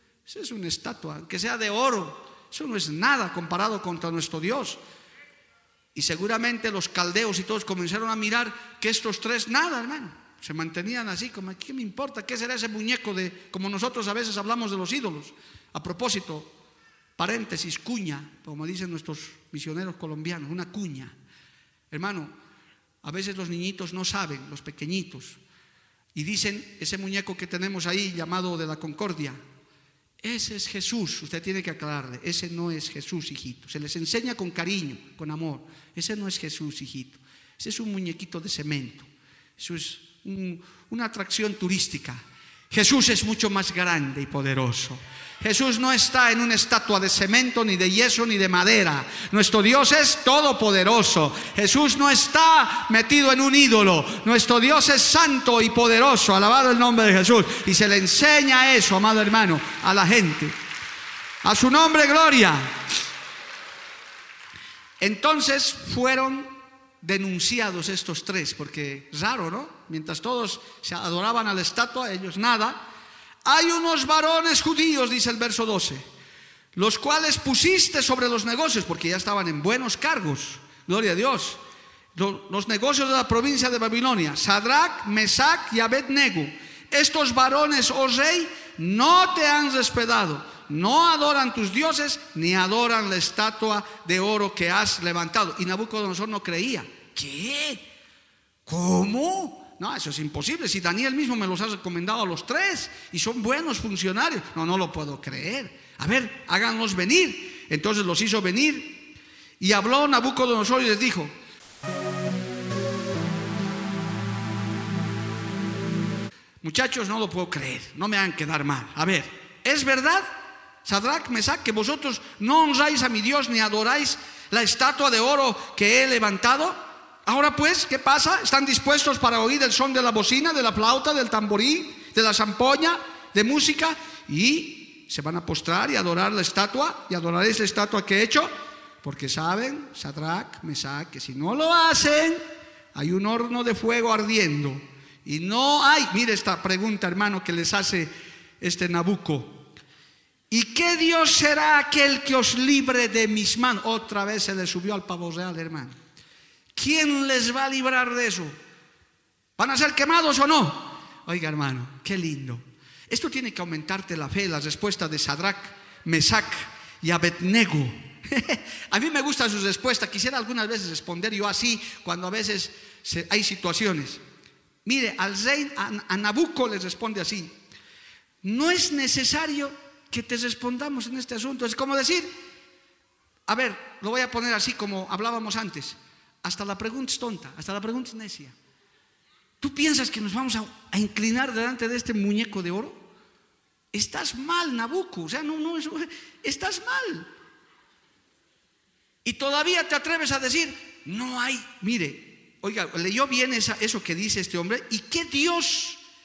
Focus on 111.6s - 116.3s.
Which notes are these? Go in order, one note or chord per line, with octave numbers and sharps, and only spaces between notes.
C#3 F#3 D#5
B2 F#3
A#2 G3 C#5
A2 E3 G3
A2 E3 G3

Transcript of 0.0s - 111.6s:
eso es una estatua, que sea de oro. Eso no es nada comparado contra nuestro Dios. Y seguramente los caldeos y todos comenzaron a mirar que estos tres, nada, hermano. Se mantenían así, como, ¿qué me importa? ¿Qué será ese muñeco de, como nosotros a veces hablamos de los ídolos? A propósito, paréntesis, cuña, como dicen nuestros misioneros colombianos, una cuña. Hermano, a veces los niñitos no saben, los pequeñitos, y dicen, ese muñeco que tenemos ahí llamado de la Concordia, ese es Jesús, usted tiene que aclararle, ese no es Jesús, hijito. Se les enseña con cariño, con amor. Ese no es Jesús, hijito. Ese es un muñequito de cemento. Eso es una atracción turística. Jesús es mucho más grande y poderoso. Jesús no está en una estatua de cemento, ni de yeso, ni de madera. Nuestro Dios es todopoderoso. Jesús no está metido en un ídolo. Nuestro Dios es santo y poderoso. Alabado el nombre de Jesús. Y se le enseña eso, amado hermano, a la gente. A su nombre, gloria. Entonces fueron denunciados estos tres, porque raro, ¿no? Mientras todos se adoraban a la estatua, ellos nada. Hay unos varones judíos, dice el verso 12, los cuales pusiste sobre los negocios, porque ya estaban en buenos cargos, gloria a Dios. los negocios de la provincia de Babilonia, Sadrach, Mesach y Abednego. Estos varones, oh rey, no te han respetado, no adoran tus dioses, ni adoran la estatua de oro que has levantado. Y Nabucodonosor no creía. ¿Qué? ¿Cómo? No, eso es imposible. Si Daniel mismo me los ha recomendado a los tres y son buenos funcionarios. No, no lo puedo creer. A ver, háganlos venir. Entonces los hizo venir y habló Nabucodonosor y les dijo,